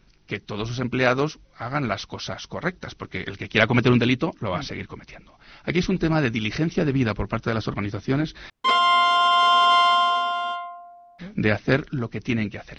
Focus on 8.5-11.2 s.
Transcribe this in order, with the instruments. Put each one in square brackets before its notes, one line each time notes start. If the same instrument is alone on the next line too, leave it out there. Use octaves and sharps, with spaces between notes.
[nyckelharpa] F5 C6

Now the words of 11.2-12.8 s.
de hacer lo que tienen que hacer.